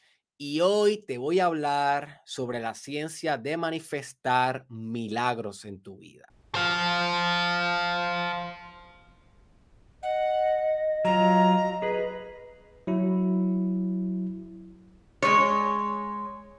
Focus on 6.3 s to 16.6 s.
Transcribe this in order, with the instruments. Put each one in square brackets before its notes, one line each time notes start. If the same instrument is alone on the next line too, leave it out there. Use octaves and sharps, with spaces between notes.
[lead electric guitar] C5 F5
[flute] D#5 [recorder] F#5
[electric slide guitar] F#3 F4 [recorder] A#5
[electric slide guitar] G#4 B4
[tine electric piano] F#3 E4
[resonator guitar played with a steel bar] G#3 C#5